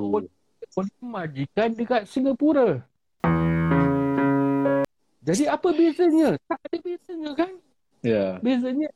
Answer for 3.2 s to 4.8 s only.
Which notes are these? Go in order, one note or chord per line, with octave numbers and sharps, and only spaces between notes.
E2
C#3
C#3
C#4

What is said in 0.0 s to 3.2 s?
Aduh. oleh, oleh majikan dekat Singapura.